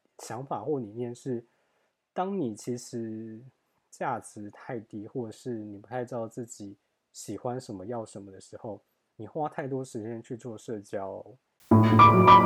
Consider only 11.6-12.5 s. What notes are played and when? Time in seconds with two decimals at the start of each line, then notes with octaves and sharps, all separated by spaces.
11.71 A2
11.92 A2
11.99 B5 D6
12.14 F#3
12.27 B5 D6